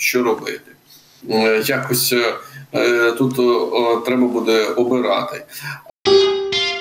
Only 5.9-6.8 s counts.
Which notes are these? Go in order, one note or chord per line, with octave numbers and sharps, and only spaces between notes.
G4 G#4
F4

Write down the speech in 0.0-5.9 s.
Що робити? Якось тут треба буде обирати.